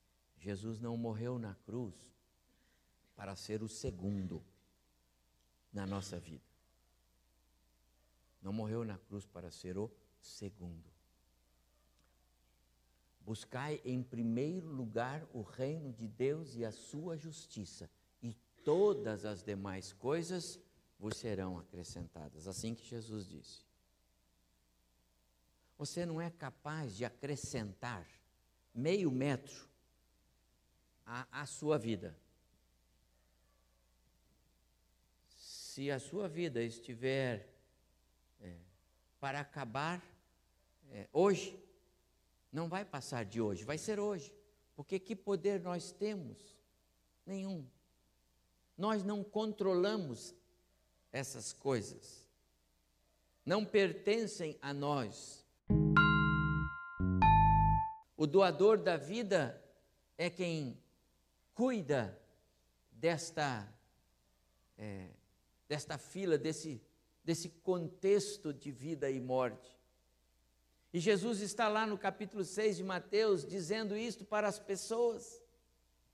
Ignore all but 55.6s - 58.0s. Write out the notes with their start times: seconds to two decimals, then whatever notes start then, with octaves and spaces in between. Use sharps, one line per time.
55.70 C#2 D#3 G#3
55.97 C6 F6
57.00 F#2
57.22 G#1 A5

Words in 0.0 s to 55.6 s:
Jesus não morreu na cruz para ser o segundo na nossa vida. Não morreu na cruz para ser o segundo. Buscai em primeiro lugar o reino de Deus e a sua justiça, e todas as demais coisas vos serão acrescentadas. Assim que Jesus disse. Você não é capaz de acrescentar meio metro à, à sua vida. Se a sua vida estiver é, para acabar é, hoje, não vai passar de hoje, vai ser hoje. Porque que poder nós temos? Nenhum. Nós não controlamos essas coisas. Não pertencem a nós.